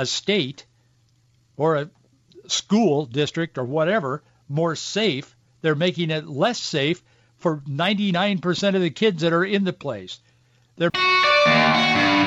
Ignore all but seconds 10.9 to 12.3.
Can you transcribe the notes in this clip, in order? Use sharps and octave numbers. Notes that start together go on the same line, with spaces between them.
F#4
D5
D#2
F#4
G2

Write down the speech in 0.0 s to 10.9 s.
state or a school district or whatever more safe. They're making it less safe for 99% of the kids that are in the place. They're